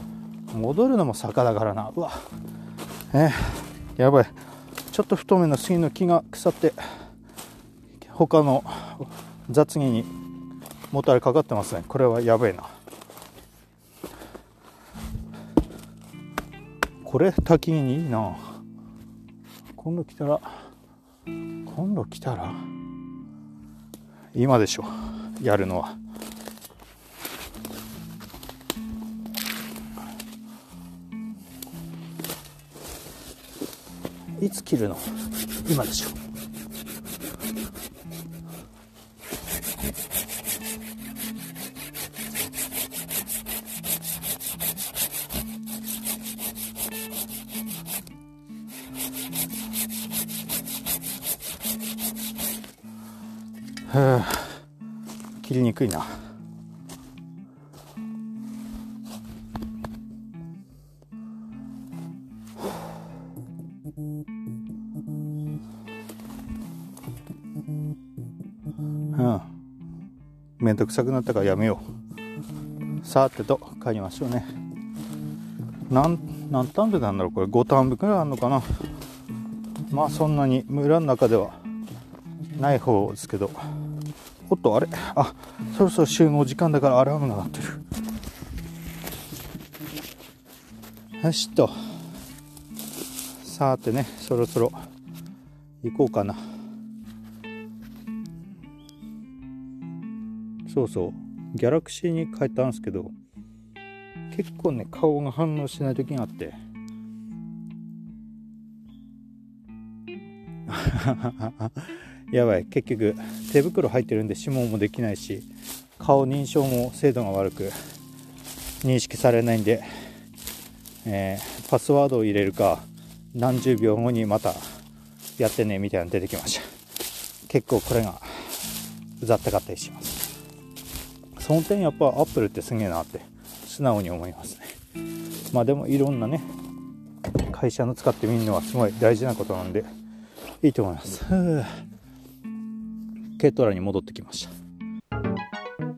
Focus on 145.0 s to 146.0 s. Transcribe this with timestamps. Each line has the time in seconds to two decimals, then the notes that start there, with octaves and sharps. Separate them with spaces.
145.12 C#2 A2 G#4 F6
145.24 F#2 A2 F#3 G3 A3 D4
145.37 G#5 B5
145.53 G#3 F#5 A#5 C#6
145.65 B4
145.79 D#3 B3